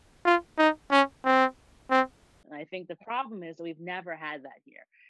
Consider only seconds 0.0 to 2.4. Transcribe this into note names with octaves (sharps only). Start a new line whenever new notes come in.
F4
D#4
C#4
C4
C4